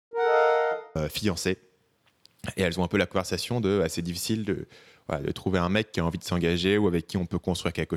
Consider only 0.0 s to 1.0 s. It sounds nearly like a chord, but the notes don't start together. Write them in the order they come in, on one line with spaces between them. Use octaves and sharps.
A#4 F#5 A4 D#5 F5